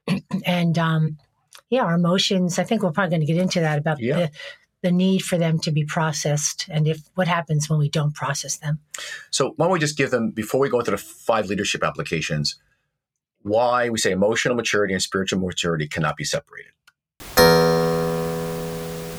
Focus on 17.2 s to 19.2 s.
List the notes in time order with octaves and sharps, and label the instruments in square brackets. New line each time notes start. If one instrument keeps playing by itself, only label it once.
[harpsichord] E2 A#4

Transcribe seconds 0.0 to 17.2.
and um, yeah, our emotions. I think we're probably going to get into that about yeah. the the need for them to be processed and if what happens when we don't process them. So why don't we just give them before we go into the five leadership applications? Why we say emotional maturity and spiritual maturity cannot be separated.